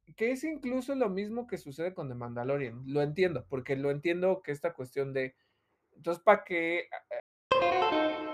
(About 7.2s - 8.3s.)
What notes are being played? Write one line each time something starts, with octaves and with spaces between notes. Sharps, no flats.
C5
F4
F#4
A4
D#4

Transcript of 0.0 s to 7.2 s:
que es incluso lo mismo que sucede con The Mandalorian. Lo entiendo, porque lo entiendo que esta cuestión de, entonces, ¿para qué